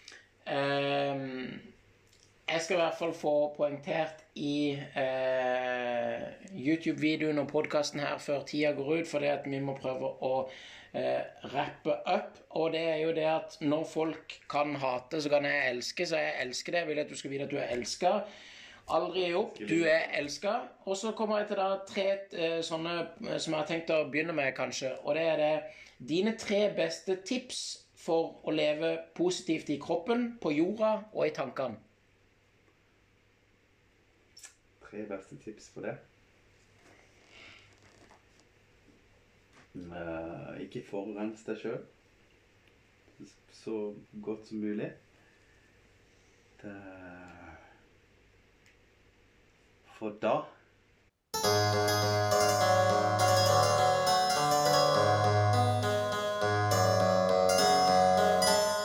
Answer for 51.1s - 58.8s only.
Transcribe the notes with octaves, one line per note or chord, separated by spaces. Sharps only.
A4
G#2 G#4
G#2
G#4
G#2
G#2 D5
F5
D5
F#3
G#2
F#3 F5
D5
C#5
D2 D5
F5
F#3
A3 F#5
F5
D3
D5
D2 B4
C#5
G#2
G#2
B3
G#3
G#3
G#2
F#2 D5
F#2
F#2
F5
C#3 F#5
F#2
G#3
B5
G#3 A5